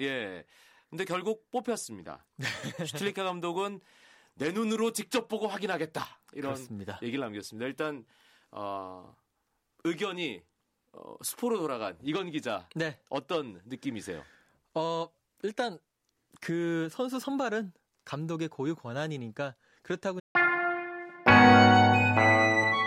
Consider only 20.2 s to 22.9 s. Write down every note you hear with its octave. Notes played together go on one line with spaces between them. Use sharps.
F4
G#2 B2 D#3 B3 C#4 F#5 A5
D#7
A2 B6
C#6